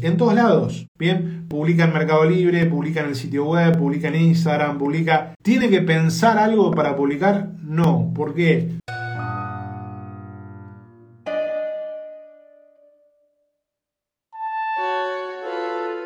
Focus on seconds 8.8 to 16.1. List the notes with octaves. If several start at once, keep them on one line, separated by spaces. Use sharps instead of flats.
A#2 F#5
G2 D#6
D4 D5 D#5 G#5
A5
F#4 C#5
F4 A4 B4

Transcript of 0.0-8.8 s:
En todos lados. Bien, publica en Mercado Libre, publica en el sitio web, publica en Instagram, publica. ¿Tiene que pensar algo para publicar? No. ¿Por qué?